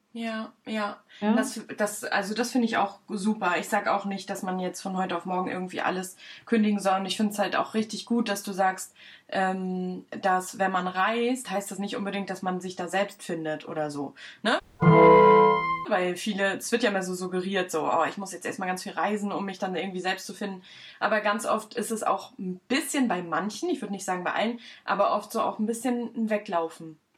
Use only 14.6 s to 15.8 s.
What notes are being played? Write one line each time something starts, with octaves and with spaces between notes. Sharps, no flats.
E3 G3 A4 F5 B5 C6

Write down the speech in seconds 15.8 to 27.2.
Weil viele, es wird ja immer so suggeriert, so, oh, ich muss jetzt erstmal ganz viel reisen, um mich dann irgendwie selbst zu finden. Aber ganz oft ist es auch ein bisschen bei manchen, ich würde nicht sagen bei allen, aber oft so auch ein bisschen ein Weglaufen.